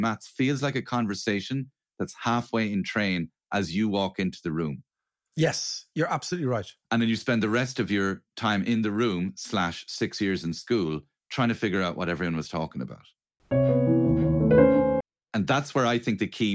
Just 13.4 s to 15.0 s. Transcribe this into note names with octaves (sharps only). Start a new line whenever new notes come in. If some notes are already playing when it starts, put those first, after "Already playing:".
C3 C#5
B3
E3
D#2
D#2
A3
B4
C#4 C5
C#4